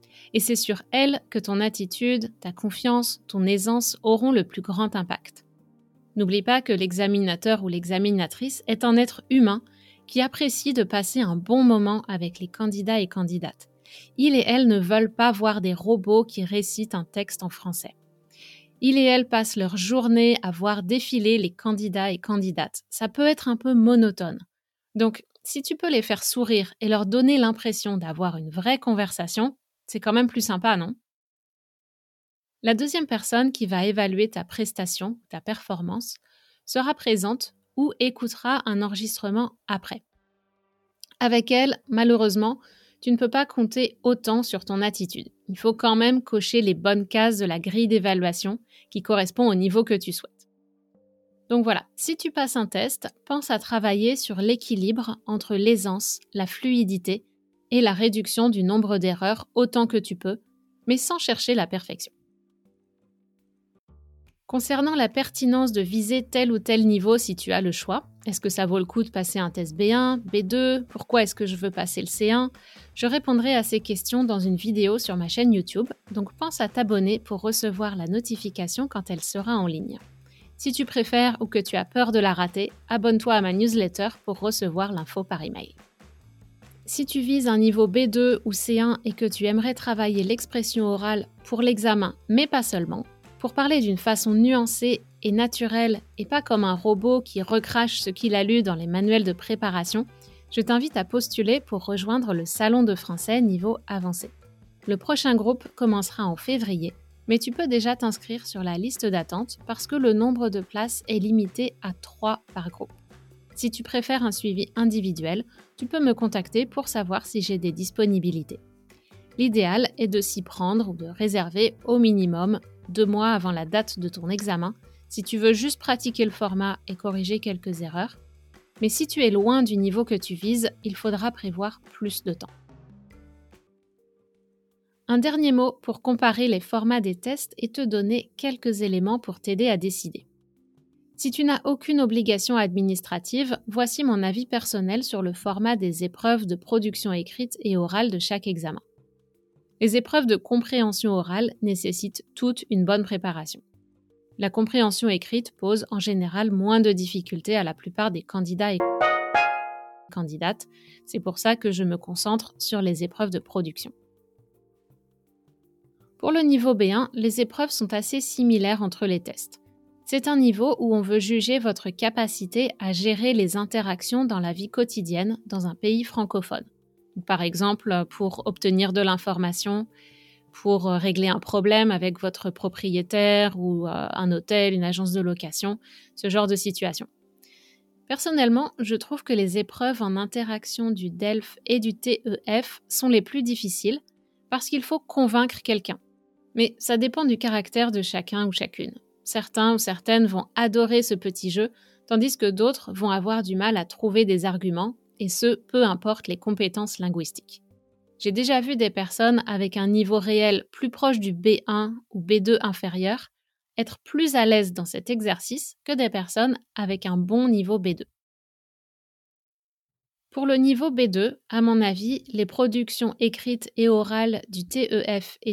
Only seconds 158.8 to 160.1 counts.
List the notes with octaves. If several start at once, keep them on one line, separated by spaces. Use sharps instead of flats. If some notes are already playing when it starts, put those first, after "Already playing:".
Already playing: F4 A#4 C#5
D#5 F#5
F5 G#5